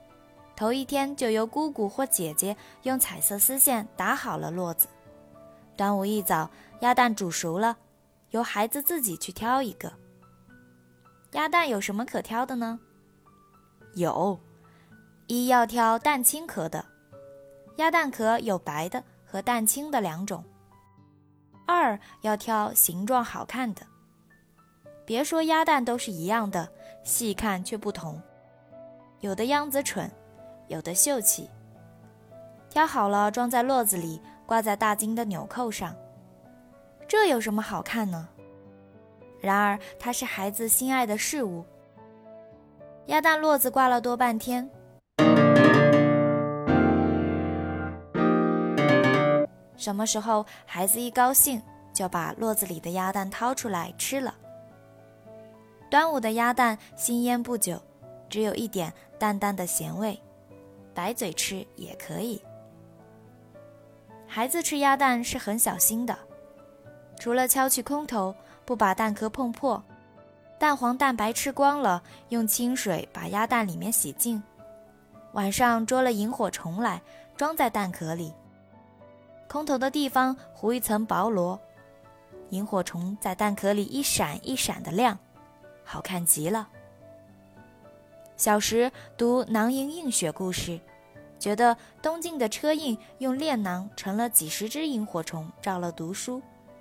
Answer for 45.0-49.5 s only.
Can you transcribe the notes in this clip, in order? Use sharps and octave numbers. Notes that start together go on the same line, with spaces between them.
A#2 D#3 F3 A#3 D4 F4
D3
C3
D#3
D3
D3
F2 C3 D#3 A#3 F4
F3 A#3 D#4 G4
D3
C3
C3
D3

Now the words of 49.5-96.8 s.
什么时候孩子一高兴，就把络子里的鸭蛋掏出来吃了。端午的鸭蛋新腌不久。只有一点淡淡的咸味，白嘴吃也可以。孩子吃鸭蛋是很小心的，除了敲去空头，不把蛋壳碰破，蛋黄蛋白吃光了，用清水把鸭蛋里面洗净。晚上捉了萤火虫来，装在蛋壳里，空头的地方糊一层薄膜，萤火虫在蛋壳里一闪一闪的亮，好看极了。小时读囊萤映雪故事，觉得东晋的车胤用炼囊盛了几十只萤火虫照了读书，